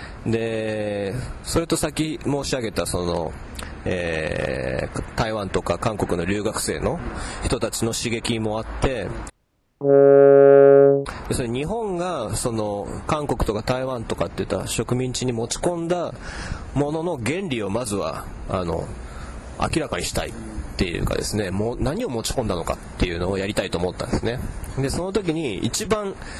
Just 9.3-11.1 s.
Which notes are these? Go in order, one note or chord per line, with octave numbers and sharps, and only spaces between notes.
C#3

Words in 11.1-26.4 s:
要するに日本がその韓国とか台湾とかっていった植民地に持ち込んだものの原理をまずはあの明らかにしたいっていうかですねもう何を持ち込んだのかっていうのをやりたいと思ったんですね。でその時に一番